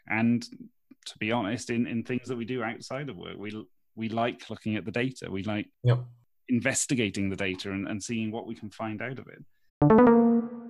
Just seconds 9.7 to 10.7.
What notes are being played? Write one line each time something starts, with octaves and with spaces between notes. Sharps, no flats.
D3
A3
B3
A#3